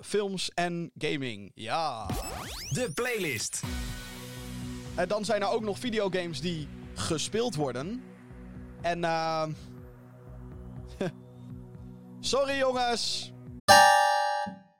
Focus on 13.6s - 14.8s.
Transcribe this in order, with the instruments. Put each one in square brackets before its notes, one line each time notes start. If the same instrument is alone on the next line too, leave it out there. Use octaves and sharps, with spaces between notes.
[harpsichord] D5 G5 G#5 A#5